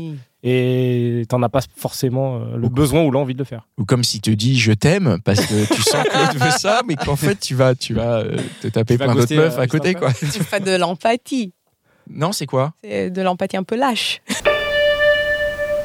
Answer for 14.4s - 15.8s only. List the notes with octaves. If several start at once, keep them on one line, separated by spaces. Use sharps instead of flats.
D5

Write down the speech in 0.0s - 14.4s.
Oui. et t'en as pas forcément euh, le besoin ou l'envie de le faire. Ou comme s'il te dit je t'aime parce que tu sens que l'autre veut ça, mais qu'en fait tu vas, tu vas euh, te taper Tu vas plein d'autres meufs euh, à côté, quoi. Tu fais de l'empathie. Non, c'est quoi C'est de l'empathie un peu lâche,